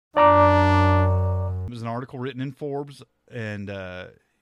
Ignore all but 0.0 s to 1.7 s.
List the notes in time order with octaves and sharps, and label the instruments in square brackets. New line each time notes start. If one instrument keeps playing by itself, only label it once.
[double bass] F#2 [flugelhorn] D4 [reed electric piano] D5 A#5 D6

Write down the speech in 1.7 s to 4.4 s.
was an article written in Forbes, and uh,